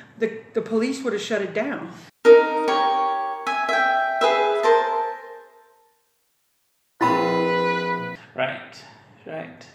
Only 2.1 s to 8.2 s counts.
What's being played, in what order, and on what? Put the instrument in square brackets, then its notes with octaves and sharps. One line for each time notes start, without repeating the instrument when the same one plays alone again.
[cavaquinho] D#4 A#4
G4 A#4 C#5 C#6
E5 G#5
E5 G5
G#4 B4 E5
A#4 C5 A5
[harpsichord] A#1 C4 D#6 [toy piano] E4 B5 [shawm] B4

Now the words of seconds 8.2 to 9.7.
Right. Right.